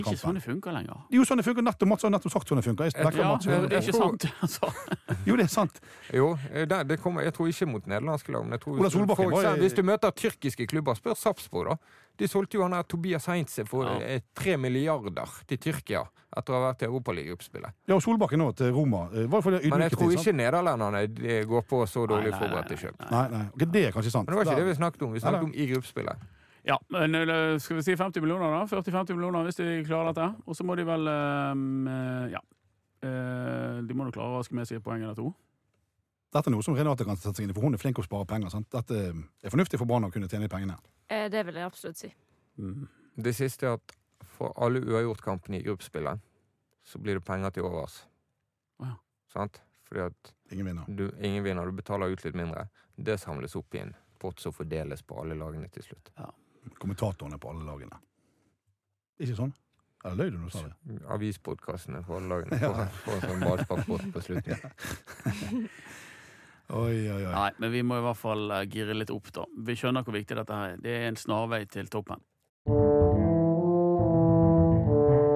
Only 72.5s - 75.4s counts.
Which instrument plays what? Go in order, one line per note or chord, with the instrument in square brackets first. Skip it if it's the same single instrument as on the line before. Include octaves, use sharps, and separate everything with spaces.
[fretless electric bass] A2 [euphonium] D3
[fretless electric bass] G#2
F2
[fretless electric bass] G#2 [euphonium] E3
[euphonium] F3
[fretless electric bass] A2 [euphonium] E3
[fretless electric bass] B2
A2
G#2
F2
A2
[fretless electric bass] A2 [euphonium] D3
[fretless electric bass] C3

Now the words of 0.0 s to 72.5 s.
det er ikke sånn det funker lenger. Er jo sånn det funker. Nettopp, Mats har nettopp sagt sånn det funker. Jeg Ja, Mats. det er ikke sant. Altså. Jo, det er sant. Jo, det, det kommer, jeg tror ikke mot nederlandske lag. Men jeg tror Ola hvis, du, for eksempel, hvis du møter tyrkiske klubber, spør Sarpsborg, da. De solgte jo han der Tobias Heinze for Ja. eh, tre milliarder til Tyrkia etter å ha vært i Europaligaoppspillet. Ja, og Solbakken nå til Roma. eh, det Men jeg tror ikke nederlenderne går på så dårlig forberedt til kjøp. Nei, nei. Okay, det er kanskje sant. Men det var ikke det vi snakket om. Vi Nei, snakket nei. om i gruppespillet. Ja, men eh, skal vi si 50 millioner, da? 40-50 millioner hvis de klarer dette. Og så må de vel um, Ja. Eh, De må jo klare å raske med seg et poeng eller to. Dette er noe som Renate kan sette seg inn i, for hun er flink til å spare penger. sant? Dette er fornuftig for barna å kunne tjene de pengene. Eh, Det vil jeg absolutt si. Mm. Det siste er at for alle uavgjortkampene i gruppespillet, så blir det penger til overs. Ja. Sant? Fordi at Ingen vinner. du, ingen vinner, du betaler ut litt mindre. Det samles opp i en pott som fordeles på alle lagene til slutt. Kommentatorene på alle lagene. Ikke sånn? Eller løy du nå, sa du? Avispodkastene på alle lagene får, får en sånn ballsparkpott på slutten. Oi, oi, oi. Nei, men vi må i hvert fall eh, gire litt opp, da. Vi skjønner hvor viktig dette her er. Det er en snarvei til toppen.